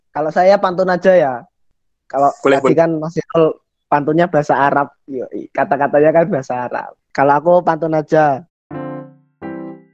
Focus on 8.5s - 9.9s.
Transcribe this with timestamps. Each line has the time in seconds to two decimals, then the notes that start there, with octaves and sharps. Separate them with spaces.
8.71 D3 F3 C4
9.42 E3 G3 C4 G4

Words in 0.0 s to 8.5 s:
Kalau saya pantun aja ya. Kalau boleh, tadi kan Mas Irul pantunnya bahasa Arab. Kata-katanya kan bahasa Arab. Kalau aku pantun aja.